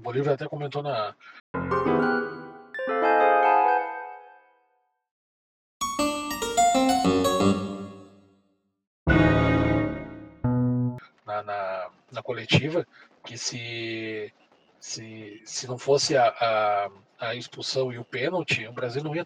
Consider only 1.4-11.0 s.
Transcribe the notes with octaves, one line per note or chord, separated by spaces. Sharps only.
F1
G4 G#4 C5 C6
D#3 B3 E4 G#4
B3 G4 F6 F#6
C5 A6
C4 A4 F5
E4 D#5 F5 G#5 A5 G6
G#4 C5 F5 G#5 D#6
F#5 G#5 A5 B5
B4 F#5 G6
C#6
D4
A#5
A#4
F5
C4
F#5
F#2
C#5
G2
D1 E3 C#4 D#4 F#6
B2